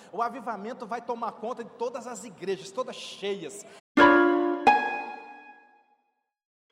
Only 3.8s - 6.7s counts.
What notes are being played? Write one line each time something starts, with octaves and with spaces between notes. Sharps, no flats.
D4 F4 C#5 B5
G#5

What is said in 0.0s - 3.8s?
O avivamento vai tomar conta de todas as igrejas, todas cheias,